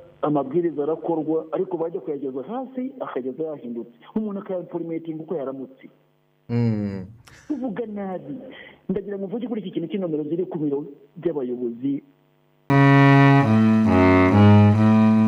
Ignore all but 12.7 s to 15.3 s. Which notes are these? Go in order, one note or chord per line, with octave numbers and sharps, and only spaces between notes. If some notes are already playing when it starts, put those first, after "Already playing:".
Already playing: C#3
A2
F#2
G#2
A2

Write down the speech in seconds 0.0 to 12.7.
amabwiriza arakorwa ariko bajya kuyageza hasi akageza yahindutse. Umuntu akayaporimetinga uko yaramutse. Mm. uvuga nabi. Ndagira ngo mvuge kuri iki kintu cy'inomero ziri ku biro by'abayobozi